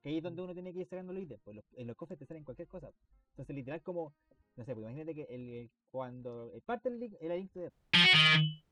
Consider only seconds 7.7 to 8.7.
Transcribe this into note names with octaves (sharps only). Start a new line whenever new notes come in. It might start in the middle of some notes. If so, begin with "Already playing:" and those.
F3
F#4
D#3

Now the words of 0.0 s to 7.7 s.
Que ahí es donde uno tiene que ir sacando los ítems, pues los- en los cofres te salen cualquier cosa. Entonces, literal, como, no sé, pues imagínate que el, el- cuando el parte del link, el link de